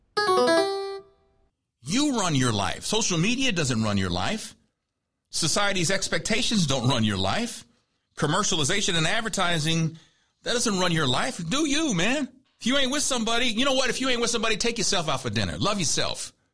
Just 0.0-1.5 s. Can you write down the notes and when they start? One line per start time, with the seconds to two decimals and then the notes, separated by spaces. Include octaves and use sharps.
0.17 G#4
0.27 F#4
0.37 B3
0.47 E4
0.57 G4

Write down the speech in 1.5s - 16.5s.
you run your life. Social media doesn't run your life. Society's expectations don't run your life. Commercialization and advertising, that doesn't run your life. Do you, man? If you ain't with somebody, you know what? If you ain't with somebody, take yourself out for dinner. Love yourself.